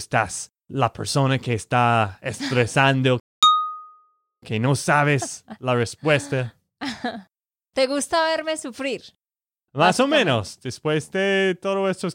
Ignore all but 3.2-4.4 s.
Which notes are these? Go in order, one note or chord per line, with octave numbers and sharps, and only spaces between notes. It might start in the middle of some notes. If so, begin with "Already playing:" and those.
D#6